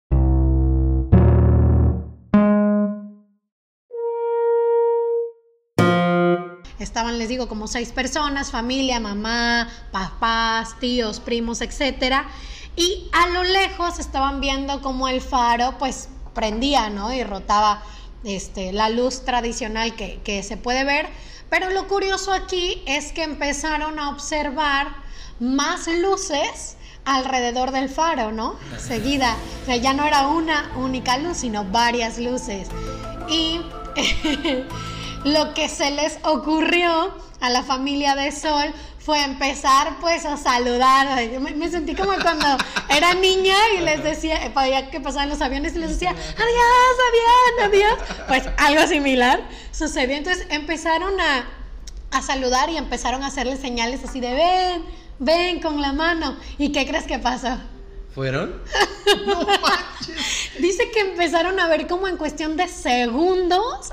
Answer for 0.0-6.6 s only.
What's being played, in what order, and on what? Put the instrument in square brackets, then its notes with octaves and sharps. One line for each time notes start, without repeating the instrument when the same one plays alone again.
[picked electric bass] C2
D#2 A#2 F#3
G#3
[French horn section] A#4
[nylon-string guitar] F3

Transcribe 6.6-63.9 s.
estaban, les digo, como seis personas, familia, mamá, papás, tíos, primos, etcétera. y a lo lejos estaban viendo como el faro pues prendía, ¿no? Y rotaba este, la luz tradicional que, que se puede ver. Pero lo curioso aquí es que empezaron a observar más luces alrededor del faro, ¿no? Seguida. O sea, ya no era una única luz, sino varias luces. Y lo que se les ocurrió a la familia de Sol fue empezar pues a saludar. Me, me sentí como cuando era niña y les decía, eh, podía que pasaban los aviones y les decía, adiós, avión, adiós. Pues algo similar sucedió. Entonces empezaron a, a saludar y empezaron a hacerle señales así de ven, ven con la mano. ¿Y qué crees que pasó? ¿Fueron? Dice que empezaron a ver como en cuestión de segundos,